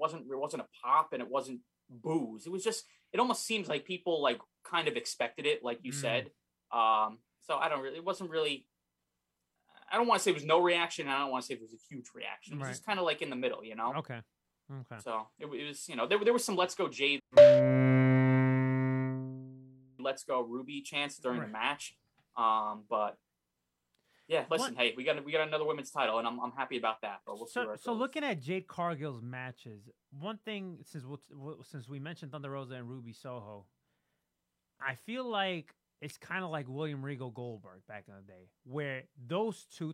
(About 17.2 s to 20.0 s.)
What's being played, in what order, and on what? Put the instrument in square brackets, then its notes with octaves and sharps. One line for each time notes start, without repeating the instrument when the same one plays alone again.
[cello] C3 [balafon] D5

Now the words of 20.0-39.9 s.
Let's go Ruby" chants during Right. the match. Um, but yeah, listen, What- hey, we got we got another women's title, and I'm I'm happy about that. But we'll see So, so looking at Jade Cargill's matches, one thing since we'll- since we mentioned Thunder Rosa and Ruby Soho, I feel like it's kind of like William Regal Goldberg back in the day, where those two,